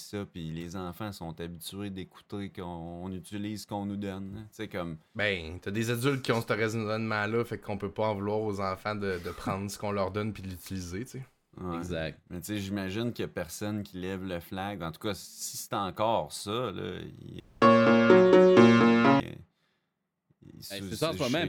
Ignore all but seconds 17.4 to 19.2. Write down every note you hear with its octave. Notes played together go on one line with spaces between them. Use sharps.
A#2 C#5
A#2
F#3
F#3
A#2
A#2
C#3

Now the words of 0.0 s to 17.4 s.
ça, puis les enfants sont habitués d'écouter qu'on on utilise ce qu'on nous donne. sais, comme. Ben, t'as des adultes qui ont ce raisonnement-là, fait qu'on peut pas en vouloir aux enfants de, de prendre ce qu'on leur donne puis de l'utiliser, tu sais. Ouais. Exact. Mais tu sais, j'imagine qu'il y a personne qui lève le flag. En tout cas, si c'est encore ça, là, il,